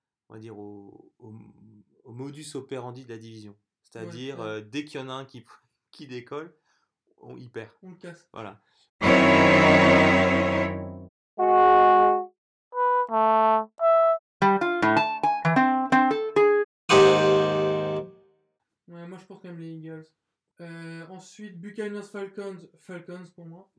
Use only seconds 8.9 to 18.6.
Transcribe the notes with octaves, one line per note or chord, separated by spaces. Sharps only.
F#2 D#3 C4 D#4 E4 C#5
G#3 F#4
B4
A3
E5
G3
F4
A2
A5
G#5
E3
C4
C4
A4
G#4
D#2 G#2 G4 C5 F#5 D#6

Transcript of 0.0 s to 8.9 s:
on va dire au, au- au modus operandi de la division. C'est-à-dire Ouais, ouais. euh, dès qu'il y en a un qui, qui décolle, on y perd. On le casse. Voilà.